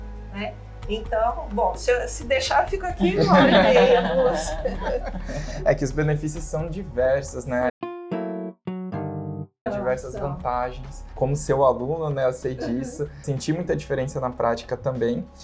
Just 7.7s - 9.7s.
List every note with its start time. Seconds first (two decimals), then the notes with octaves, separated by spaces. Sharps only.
7.83 F4
8.12 F#3 A3 A#3 E4
8.67 F#3
8.92 G2 D3 D#3